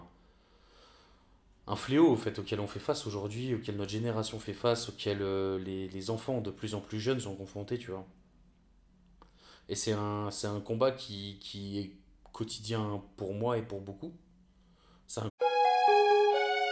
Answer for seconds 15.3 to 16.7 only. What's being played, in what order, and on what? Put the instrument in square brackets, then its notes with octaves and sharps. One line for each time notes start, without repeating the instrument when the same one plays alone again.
[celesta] B4 [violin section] G#5
[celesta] F#5
G#4
G#4
[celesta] C#5 [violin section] F#5